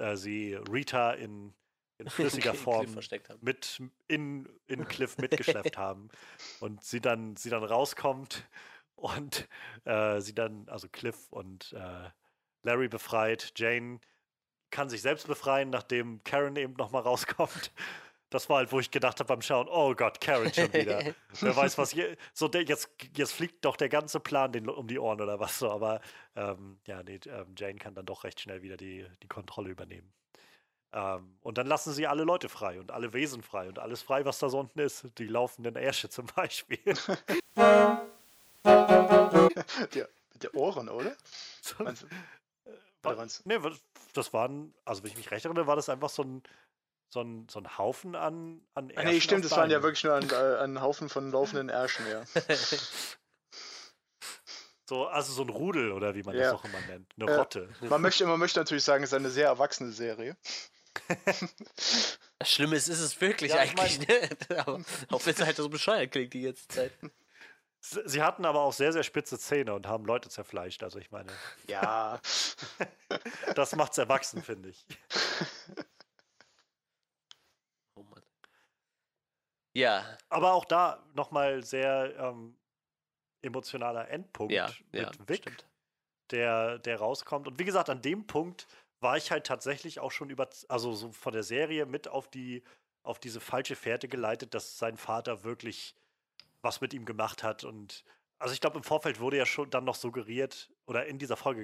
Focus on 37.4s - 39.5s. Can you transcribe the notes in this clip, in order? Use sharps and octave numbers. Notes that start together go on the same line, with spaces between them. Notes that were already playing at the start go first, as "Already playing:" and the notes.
G#3 A#3
F#3 G#3
F#3 G#3
F#3 G#3
E3 F#3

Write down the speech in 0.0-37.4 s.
äh, sie Rita in, in flüssiger Form mit in, in Cliff mitgeschleppt haben und sie dann, sie dann rauskommt und äh, sie dann, also Cliff und äh, Larry befreit. Jane kann sich selbst befreien, nachdem Karen eben nochmal rauskommt. Das war halt, wo ich gedacht habe beim Schauen, oh Gott, Karen schon wieder. Wer weiß, was hier. So, der, jetzt, jetzt fliegt doch der ganze Plan den, um die Ohren oder was so. Aber ähm, ja, nee, ähm, Jane kann dann doch recht schnell wieder die, die Kontrolle übernehmen. Ähm, und dann lassen sie alle Leute frei und alle Wesen frei und alles frei, was da so unten ist. Die laufenden Ärsche zum Beispiel.